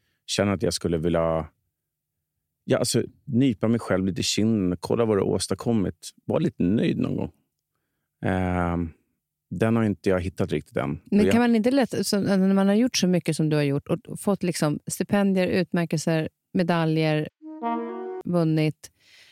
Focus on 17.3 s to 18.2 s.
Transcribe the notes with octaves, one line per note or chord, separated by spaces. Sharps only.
D#4
A#3 D#4
E4
F#4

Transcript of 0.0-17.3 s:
känner att jag skulle vilja ja, alltså, nypa mig själv lite i kinden, kolla vad du har åstadkommit. Var lite nöjd någon gång. Um, den har inte jag hittat riktigt än. Men kan man inte lätt, när man har gjort så mycket som du har gjort och fått liksom stipendier, utmärkelser, medaljer,